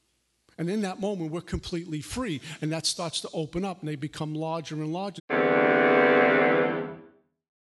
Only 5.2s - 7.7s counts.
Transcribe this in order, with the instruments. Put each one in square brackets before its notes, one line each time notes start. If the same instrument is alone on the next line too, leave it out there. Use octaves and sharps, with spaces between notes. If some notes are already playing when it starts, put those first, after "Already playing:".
[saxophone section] E2 G2 D3 E3 C4